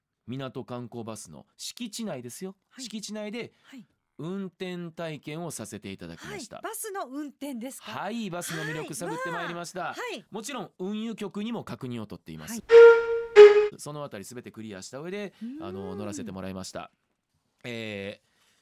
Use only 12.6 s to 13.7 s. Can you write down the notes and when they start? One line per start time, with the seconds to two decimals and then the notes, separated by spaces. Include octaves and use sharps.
12.71 A#4
13.36 G#4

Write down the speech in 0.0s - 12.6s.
港観光バスの敷地内ですよ、はい敷地内ではい運転体験をさせていただきはいました。バスの運転ですか？はい、バスの魅力探ってまいりました。はいもちろん運輸局にも確認を取っています。